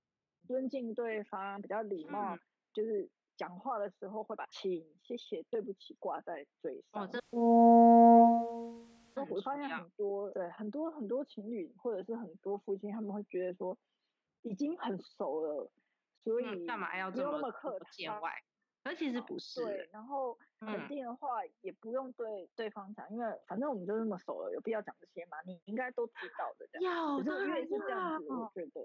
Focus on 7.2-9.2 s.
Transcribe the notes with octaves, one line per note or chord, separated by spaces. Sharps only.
A#3